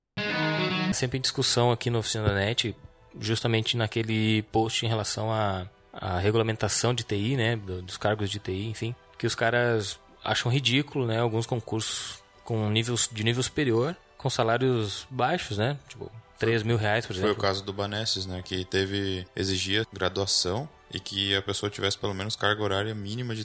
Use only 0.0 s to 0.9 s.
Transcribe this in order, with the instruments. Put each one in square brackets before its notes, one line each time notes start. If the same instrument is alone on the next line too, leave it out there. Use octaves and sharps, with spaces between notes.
[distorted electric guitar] G#3
[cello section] D#3 [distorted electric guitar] B3
[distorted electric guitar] G#3
F#3
F#3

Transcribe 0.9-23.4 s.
sempre em discussão aqui no Oficina da Net, justamente naquele post em relação à, à regulamentação de TI, né, dos cargos de TI, enfim, que os caras acham ridículo, né, alguns concursos com níveis de nível superior com salários baixos, né? Tipo, 3 mil reais, por exemplo. Foi o caso do Banesses, né? Que teve, exigia graduação e que a pessoa tivesse pelo menos carga horária mínima de